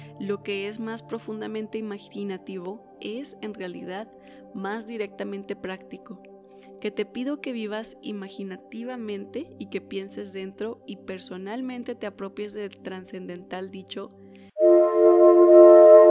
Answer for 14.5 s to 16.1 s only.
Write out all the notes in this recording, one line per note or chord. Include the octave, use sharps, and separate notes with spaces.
F4 A4 D#5
F4 A4 D#5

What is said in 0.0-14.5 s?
lo que es más profundamente imaginativo es en realidad más directamente práctico. Que te pido que vivas imaginativamente y que pienses dentro y personalmente te apropies del trascendental dicho,